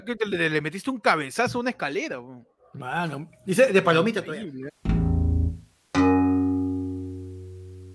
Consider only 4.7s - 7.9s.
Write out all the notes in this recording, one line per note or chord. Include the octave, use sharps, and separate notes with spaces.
A1 E2
F#2 D#5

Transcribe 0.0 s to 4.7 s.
Que te- le, le metiste un cabezazo a una escalera. weón. Mano, dice de palomita todavía.